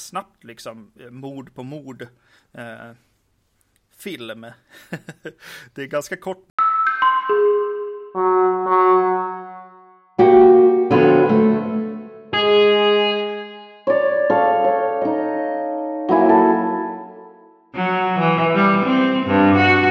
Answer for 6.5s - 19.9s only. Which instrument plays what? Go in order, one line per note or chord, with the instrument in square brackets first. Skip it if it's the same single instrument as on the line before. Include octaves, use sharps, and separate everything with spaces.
[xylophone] E6
G6
C6
G#4
[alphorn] F#3
F#3
[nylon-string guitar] A#3 F#4 G4
D3 F3 F#3 B3 C4 F#4
A3
[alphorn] G#3 [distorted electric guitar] G#4
[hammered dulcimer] C#5 D5
A4 F5 C#6
C#5 G5
D#4 D#5
F#3 A#3 E4 G#5
A4
[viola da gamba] F#3
E3
G3
C4
G2
F#4